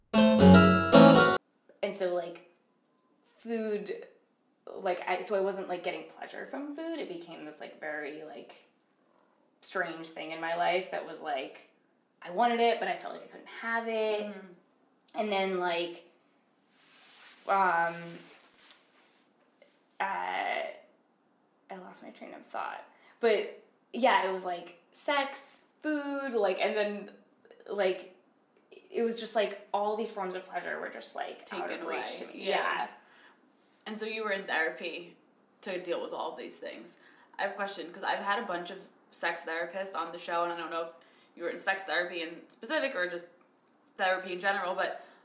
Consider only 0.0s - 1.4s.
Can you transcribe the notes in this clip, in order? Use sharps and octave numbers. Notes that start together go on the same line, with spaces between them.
A3 C5
F#2 C#3
E4 A#4 E5
E3 A3 A#3 C4 C#4 D#4
F#4 A#4 B4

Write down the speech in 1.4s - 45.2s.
and so like food like I so I wasn't like getting pleasure from food. It became this like very like strange thing in my life that was like I wanted it, but I felt like I couldn't have it. Mhm. And then like um uh I lost my train of thought. But yeah, it was like sex, food, like and then like it was just like all these forms of pleasure were just like out Taken of reach away, to me. yeah. yeah. And so you were in therapy to deal with all of these things. I have a question because I've had a bunch of sex therapists on the show, and I don't know if you were in sex therapy in specific or just therapy in general, but